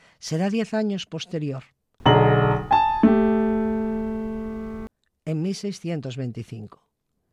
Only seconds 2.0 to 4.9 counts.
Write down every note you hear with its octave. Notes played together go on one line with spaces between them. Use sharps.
B1 D3 G#4 A#5 F#7
G#5 A5
A3 G4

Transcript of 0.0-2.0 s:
será diez años posterior,